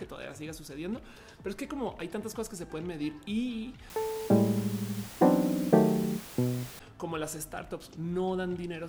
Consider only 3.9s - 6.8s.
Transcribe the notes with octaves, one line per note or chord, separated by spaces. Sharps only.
A4
A2 G3 G#3
E3 F#3 B3 C4 D4 D#4
D#3 F#3 A3 G4
B2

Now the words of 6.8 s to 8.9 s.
como las startups no dan dinero